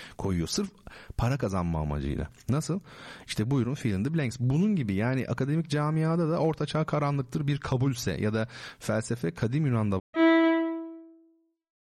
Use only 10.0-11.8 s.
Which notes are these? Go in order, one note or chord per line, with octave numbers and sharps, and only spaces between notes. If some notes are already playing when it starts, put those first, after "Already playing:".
E4